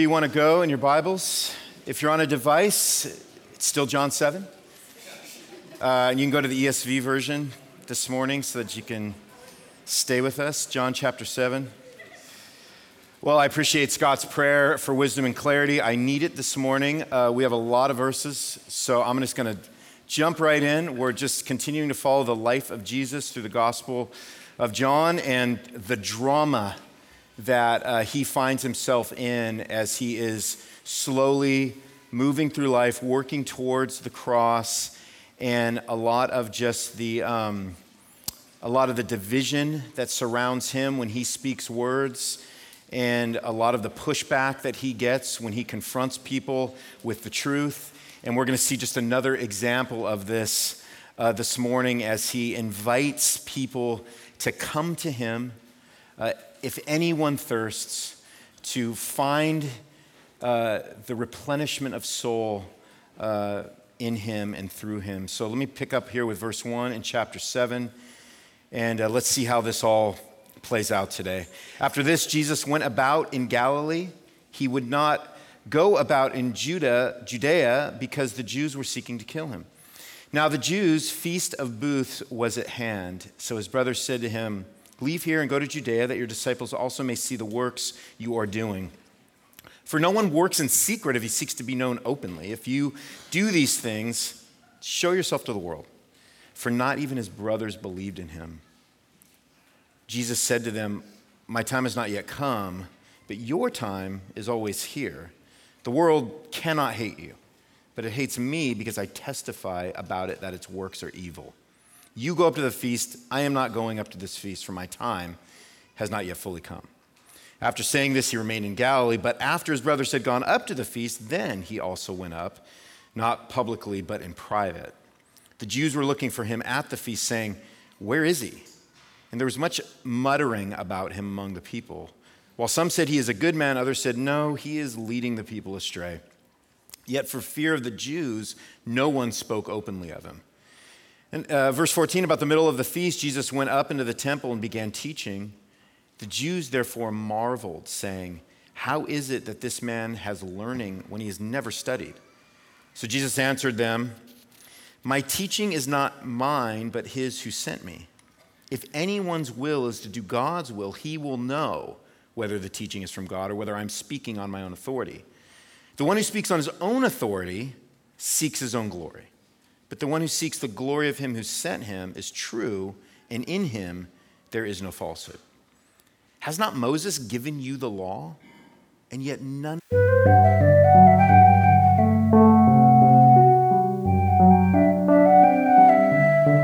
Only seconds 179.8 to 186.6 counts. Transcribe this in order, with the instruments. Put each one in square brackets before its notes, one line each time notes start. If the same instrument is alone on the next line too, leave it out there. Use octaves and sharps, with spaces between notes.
[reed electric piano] G2 [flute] B4
[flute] C5
[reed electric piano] G2 [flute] F#5
[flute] E5
[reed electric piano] D3 [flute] D5
[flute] F#5
[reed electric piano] F#3
[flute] E5
G5
[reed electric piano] G2 [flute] F#5
[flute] G5
[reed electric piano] D3 [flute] F#5
[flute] F#5
[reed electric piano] A3 [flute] E5
[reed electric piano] A3 [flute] F#5
[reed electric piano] C3
C3
F#4
G3
[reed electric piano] F#2 [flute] G5
[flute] F#5
[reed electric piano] F#3
[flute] G5
[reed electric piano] D4 [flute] E5
[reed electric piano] D4 [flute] E5
[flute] F#5
[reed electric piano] C4 [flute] G5
[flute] F#5
[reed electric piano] G3
[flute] E5
[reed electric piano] D3
D3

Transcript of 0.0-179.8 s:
you want to go in your Bibles. If you're on a device, it's still John 7. Uh, and you can go to the ESV version this morning so that you can stay with us. John chapter 7. Well, I appreciate Scott's prayer for wisdom and clarity. I need it this morning. Uh, we have a lot of verses, so I'm just going to jump right in. We're just continuing to follow the life of Jesus through the Gospel of John and the drama that uh, he finds himself in as he is slowly moving through life, working towards the cross, and a lot of just the. Um, a lot of the division that surrounds him when he speaks words, and a lot of the pushback that he gets when he confronts people with the truth. And we're going to see just another example of this uh, this morning as he invites people to come to him uh, if anyone thirsts, to find uh, the replenishment of soul uh, in him and through him. So let me pick up here with verse 1 in chapter 7, and uh, let's see how this all plays out today. After this, Jesus went about in Galilee. He would not go about in Judah, Judea because the Jews were seeking to kill him. Now the Jews' feast of booths was at hand. So his brothers said to him, Leave here and go to Judea, that your disciples also may see the works you are doing. For no one works in secret if he seeks to be known openly. If you do these things, show yourself to the world. For not even his brothers believed in him. Jesus said to them, My time has not yet come, but your time is always here. The world cannot hate you, but it hates me because I testify about it that its works are evil. You go up to the feast. I am not going up to this feast, for my time has not yet fully come. After saying this, he remained in Galilee, but after his brothers had gone up to the feast, then he also went up, not publicly, but in private. The Jews were looking for him at the feast, saying, Where is he? And there was much muttering about him among the people. While some said he is a good man, others said, No, he is leading the people astray. Yet for fear of the Jews, no one spoke openly of him. And uh, verse 14 about the middle of the feast, Jesus went up into the temple and began teaching. The Jews therefore marveled, saying, How is it that this man has learning when he has never studied? So Jesus answered them, My teaching is not mine, but his who sent me. If anyone's will is to do God's will, he will know whether the teaching is from God or whether I'm speaking on my own authority. The one who speaks on his own authority seeks his own glory. But the one who seeks the glory of him who sent him is true, and in him there is no falsehood. Has not Moses given you the law? And yet none